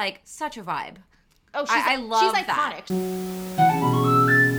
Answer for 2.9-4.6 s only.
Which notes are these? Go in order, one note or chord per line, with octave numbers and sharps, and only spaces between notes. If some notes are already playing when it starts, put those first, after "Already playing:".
Already playing: F#3
E3 F#5
C#3 A5
B2 B5
C#3 C#6
E6
A6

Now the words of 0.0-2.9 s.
like such a vibe. Oh she's, I- I love she's iconic that.